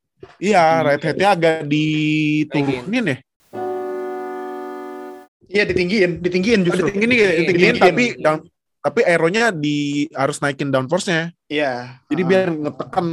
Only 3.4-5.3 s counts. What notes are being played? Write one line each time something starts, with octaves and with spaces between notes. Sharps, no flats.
G3 B3 D4 F#4 F#5